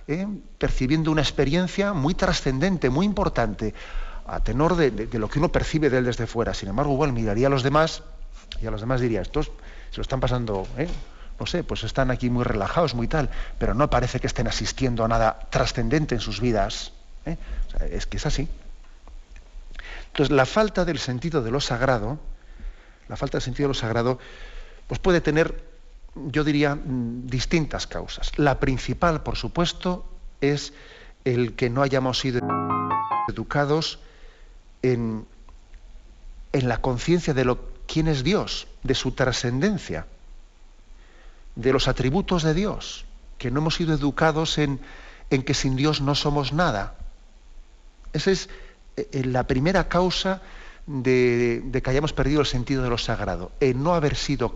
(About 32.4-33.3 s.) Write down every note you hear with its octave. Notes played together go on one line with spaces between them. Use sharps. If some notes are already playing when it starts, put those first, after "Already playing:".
Already playing: G#2 E3 C4
C#6 E6
C6 D#6
A5 C#6
G#5 C6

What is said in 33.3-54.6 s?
educados en, en la conciencia de lo quién es Dios, de su trascendencia de los atributos de Dios. que no hemos sido educados en, en que sin Dios no somos nada. Esa es eh, eh, la primera causa de, que hayamos perdido el sentido de lo sagrado, en no haber sido